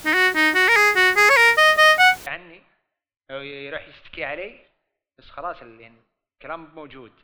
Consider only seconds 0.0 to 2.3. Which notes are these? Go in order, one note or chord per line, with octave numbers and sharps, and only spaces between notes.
D#4
F#4
D#4
F#4
A#4
G#4
F#4
G#4
C#5
A#4
D#5
D#5
F#5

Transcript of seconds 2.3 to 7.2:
عني أو يروح يشتكي علي بس خلاص يعني كلام موجود.